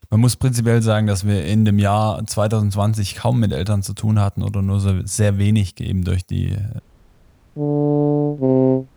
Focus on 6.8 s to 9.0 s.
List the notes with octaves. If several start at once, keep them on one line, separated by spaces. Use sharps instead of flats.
D3
C3